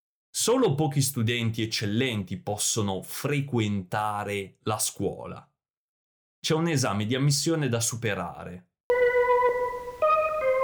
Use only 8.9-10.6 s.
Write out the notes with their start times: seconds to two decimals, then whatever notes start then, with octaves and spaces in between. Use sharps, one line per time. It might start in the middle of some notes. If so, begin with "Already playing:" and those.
Already playing: B4
10.02 D#5
10.41 C5